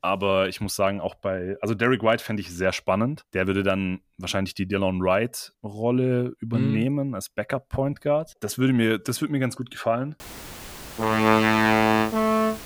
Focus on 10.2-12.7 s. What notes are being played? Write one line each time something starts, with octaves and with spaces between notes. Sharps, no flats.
A2
A3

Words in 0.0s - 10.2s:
Aber ich muss sagen, auch bei, also Derek White fände ich sehr spannend. Der würde dann wahrscheinlich die Dylan Wright-Rolle übernehmen mhm. als Backup-Point Guard. Das würde mir, das würde mir ganz gut gefallen.